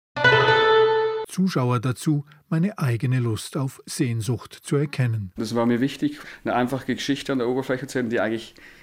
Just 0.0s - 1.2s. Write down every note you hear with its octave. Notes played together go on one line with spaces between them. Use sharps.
D4
B4
A4
G#4
A4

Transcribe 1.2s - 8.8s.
Zuschauer dazu, meine eigene Lust auf Sehnsucht zu erkennen. Das war mir wichtig, eine einfache Geschichte an der Oberfläche zu haben, die eigentlich